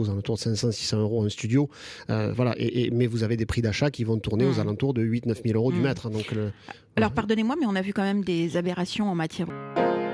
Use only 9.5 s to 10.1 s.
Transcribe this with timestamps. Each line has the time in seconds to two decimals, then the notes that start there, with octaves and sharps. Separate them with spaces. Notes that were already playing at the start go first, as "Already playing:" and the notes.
Already playing: C#3 G#3
9.76 F3 G#3 C4 F4 A#4